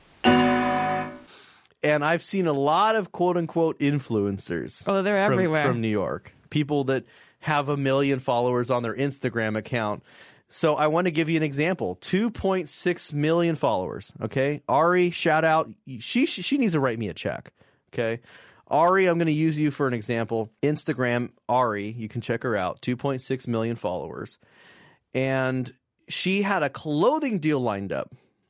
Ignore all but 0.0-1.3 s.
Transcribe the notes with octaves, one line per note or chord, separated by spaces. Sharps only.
G#1 B3 F#4 F7